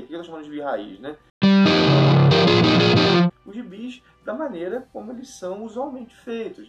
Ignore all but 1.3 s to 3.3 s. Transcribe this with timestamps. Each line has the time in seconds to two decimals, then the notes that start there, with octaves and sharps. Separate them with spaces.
1.43 G3
1.65 F3 D#4 G4
1.87 C#3
2.09 F3
2.31 F3 G4 A#4
2.47 F4 G#4
2.53 A#2
2.64 D#4 G4
2.75 F3
2.80 F4 G#4
2.96 F3 D#4 G4
3.09 F4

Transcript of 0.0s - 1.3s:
O que eles chamam de raiz, né?